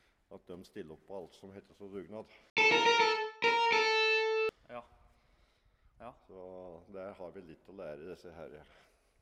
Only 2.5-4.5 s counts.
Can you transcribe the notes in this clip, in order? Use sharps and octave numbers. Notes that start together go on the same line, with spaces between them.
A4
A#4
A#4
A4
A#4
A4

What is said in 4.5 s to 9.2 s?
Ja. Ja. Så der har vi litt å lære disse her